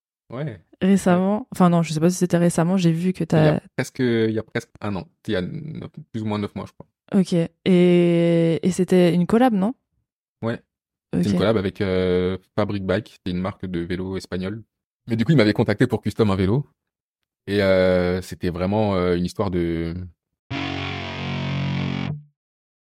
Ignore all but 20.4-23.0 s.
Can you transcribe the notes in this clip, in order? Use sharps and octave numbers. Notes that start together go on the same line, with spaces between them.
F#2 C#3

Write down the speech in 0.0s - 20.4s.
Ouais. récemment. Enfin non, je sais pas si c'était récemment. J'ai vu que Il y a presque, il y a presque un an. Il y a plus ou moins neuf mois, je crois. Ok. Et, et c'était une collab, non? Ouais. Ok. C'est une collab avec euh, Fabric Bike, c'est une marque de vélo espagnole. Mais du coup, il m'avait contacté pour custom un vélo. Et euh, c'était vraiment euh, une histoire de...